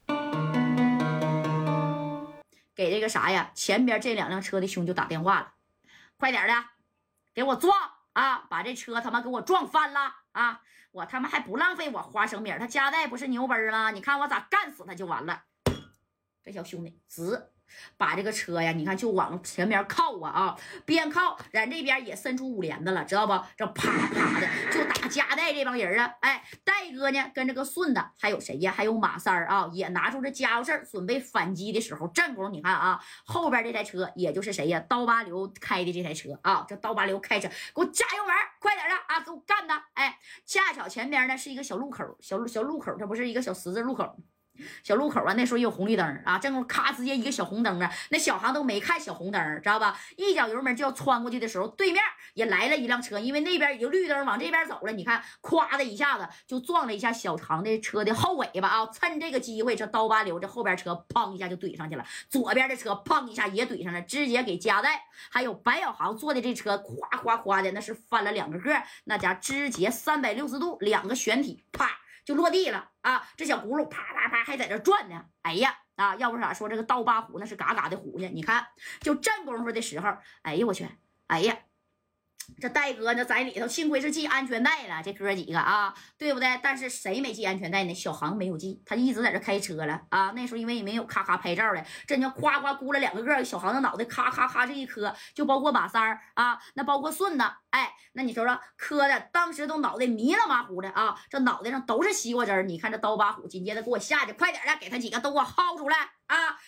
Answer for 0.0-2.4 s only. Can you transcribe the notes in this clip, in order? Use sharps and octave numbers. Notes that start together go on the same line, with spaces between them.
D4
D#3
B3
B3
D#3
D#3
D#3
D4